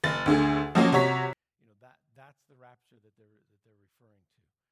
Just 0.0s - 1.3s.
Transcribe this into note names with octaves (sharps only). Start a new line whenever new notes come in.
F#1 A6
D2 D3 G#4
F3 F#3 A#3 C#4
C3 F#4 C#5 A#5 B6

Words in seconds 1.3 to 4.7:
you know, that, that's the rapture that they're, that they're referring to.